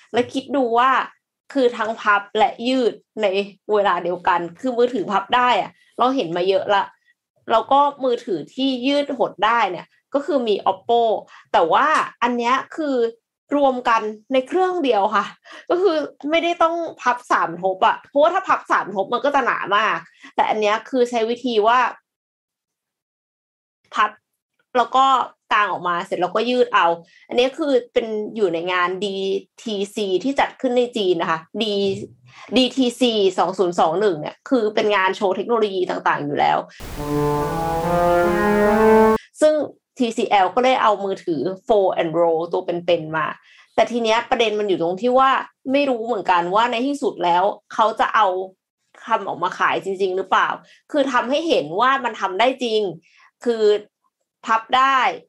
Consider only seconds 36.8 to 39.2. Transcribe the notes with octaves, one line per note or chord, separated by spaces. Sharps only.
D3
E3
F3
G#3
A3